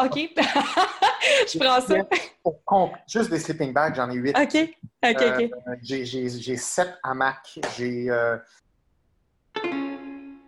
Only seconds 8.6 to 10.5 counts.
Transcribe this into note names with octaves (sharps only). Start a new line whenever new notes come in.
A4
F4
C#4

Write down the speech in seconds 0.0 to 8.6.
OK, je prends ça. Juste des sleeping bags, j'en ai huit. OK, OK, OK. Euh, j'ai sept hamacs, euh,